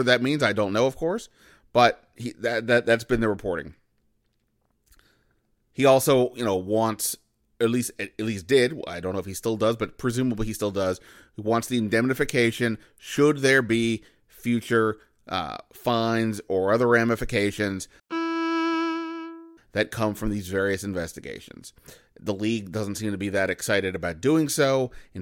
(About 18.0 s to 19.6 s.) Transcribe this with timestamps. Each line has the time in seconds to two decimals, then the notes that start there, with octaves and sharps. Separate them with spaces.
18.11 E4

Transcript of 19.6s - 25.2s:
that come from these various investigations. The league doesn't seem to be that excited about doing so. In